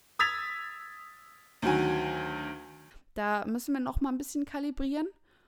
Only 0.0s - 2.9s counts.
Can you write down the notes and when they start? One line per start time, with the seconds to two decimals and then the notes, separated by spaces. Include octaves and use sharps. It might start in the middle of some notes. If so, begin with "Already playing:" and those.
0.19 D#6 E6 G#6 A6 B6 F7
1.62 D2 D#3 F#3 F#4 G#5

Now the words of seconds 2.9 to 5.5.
Da müssen wir nochmal ein bisschen kalibrieren.